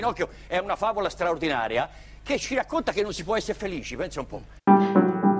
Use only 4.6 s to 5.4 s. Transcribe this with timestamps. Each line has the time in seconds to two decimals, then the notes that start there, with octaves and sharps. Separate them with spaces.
4.67 A2 G3
4.95 A2 F#3
5.23 A2 G3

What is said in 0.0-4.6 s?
Pinocchio è una favola straordinaria che ci racconta che non si può essere felici, pensa un po'.